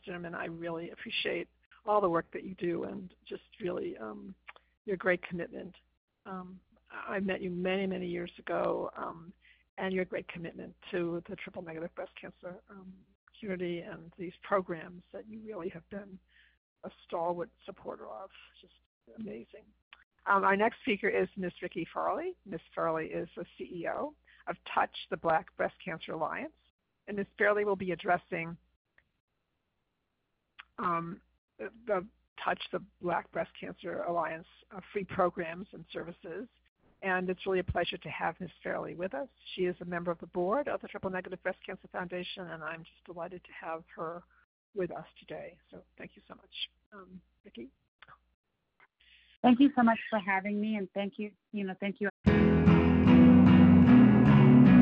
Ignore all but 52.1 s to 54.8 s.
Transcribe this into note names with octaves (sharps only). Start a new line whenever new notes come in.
E2 E3 G#3
E2 E3 G#3
F#2 E3 B3
F#2 E3 B3
C#2 B2 G#3 B3
C#2 B2 G#3 B3
B2 F#3 B3